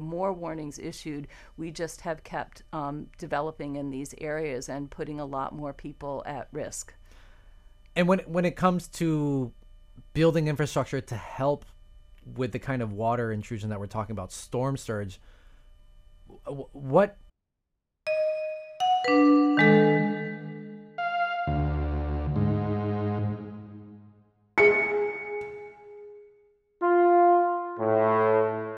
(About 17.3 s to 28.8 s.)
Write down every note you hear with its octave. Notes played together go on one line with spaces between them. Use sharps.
D#5
F#5
D4 B4
D#3 G#3 A4
F5
D2
G#2
G#4 C#7
F4
A2